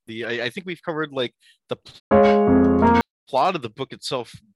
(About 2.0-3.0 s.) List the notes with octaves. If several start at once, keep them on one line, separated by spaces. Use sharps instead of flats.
G#3 C#5 F5
F2
A#3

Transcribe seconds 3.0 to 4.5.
plot of the book itself